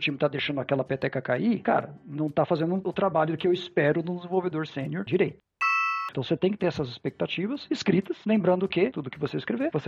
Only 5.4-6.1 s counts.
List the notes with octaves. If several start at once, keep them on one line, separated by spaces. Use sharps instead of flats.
C#6 E6 B6 E7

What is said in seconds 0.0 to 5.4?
time tá deixando aquela peteca cair, cara, não tá fazendo o trabalho que eu espero de um desenvolvedor sênior direito.